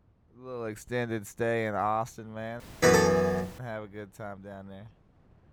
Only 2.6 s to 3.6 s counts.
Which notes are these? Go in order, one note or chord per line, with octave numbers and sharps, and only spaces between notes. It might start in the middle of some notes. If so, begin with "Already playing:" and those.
F#2 E3 B3 B4
A4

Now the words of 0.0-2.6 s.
A little extended stay in Austin, man.